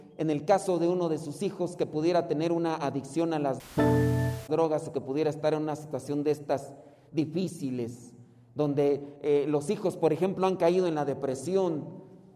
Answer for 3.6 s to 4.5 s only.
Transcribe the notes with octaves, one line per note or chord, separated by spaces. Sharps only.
F2 B2 D4 A4 E5 A6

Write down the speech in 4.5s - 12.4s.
drogas o que pudiera estar en una situación de estas difíciles, donde eh, los hijos, por ejemplo, han caído en la depresión,